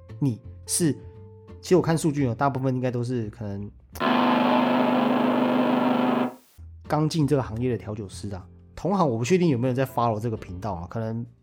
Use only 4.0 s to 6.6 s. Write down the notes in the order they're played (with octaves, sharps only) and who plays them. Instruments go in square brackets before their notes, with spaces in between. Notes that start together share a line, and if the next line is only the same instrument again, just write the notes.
[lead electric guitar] D2 B2